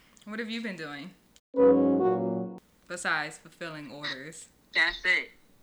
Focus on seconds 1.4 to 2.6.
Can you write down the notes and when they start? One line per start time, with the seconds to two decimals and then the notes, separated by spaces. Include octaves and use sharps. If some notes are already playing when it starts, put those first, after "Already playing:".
1.56 G#2 F#3 C#4 B4
1.99 A#2 F#3 A#3 F#4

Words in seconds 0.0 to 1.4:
What have you been doing